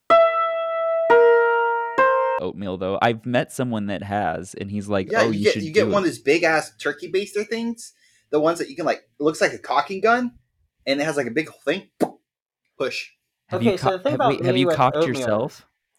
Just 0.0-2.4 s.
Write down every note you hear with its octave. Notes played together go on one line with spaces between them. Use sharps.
E5
A#4
C5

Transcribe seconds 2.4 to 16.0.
oatmeal though. I've met someone that has, and he's like, Yeah, "Oh, you, you, get should you get do one of it." those big ass turkey baster things, the ones that you can like. It looks like a caulking gun, and it has like a big thing. Push. Have Okay, you, so the thing have, about we- have you cocked oatmeal yourself?